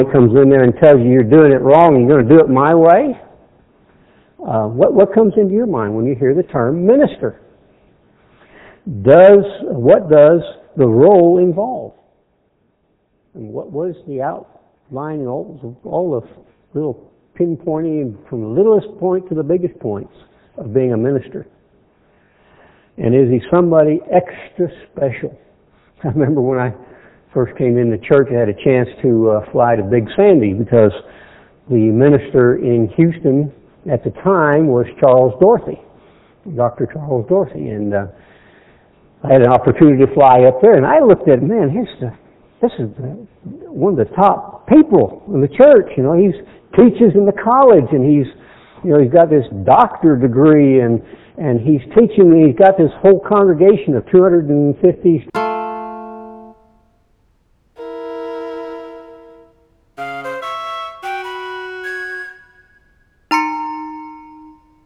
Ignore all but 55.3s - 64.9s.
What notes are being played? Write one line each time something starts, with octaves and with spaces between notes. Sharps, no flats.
A3 F4
E4 A#4
C#3 F5
C5
E5 C#6
F#4 G5
B5
G#6
D#4 A#5 C6 C#7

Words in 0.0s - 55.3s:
that comes in there and tells you you're doing it wrong and you're going to do it my way? Uh, what, what comes into your mind when you hear the term minister? Does, what does the role involve? And what was the outline all, all the little pinpointing from the littlest point to the biggest points of being a minister? And is he somebody extra special? I remember when I first came into church, I had a chance to uh, fly to Big Sandy because the minister in Houston at the time was Charles Dorothy, Dr. Charles Dorothy. And uh, I had an opportunity to fly up there, and I looked at, man, here's the, this is the, one of the top people in the church. You know, he's teaches in the college, and he's, you know, he's got this doctor degree, and and he's teaching. And he's got this whole congregation of 250,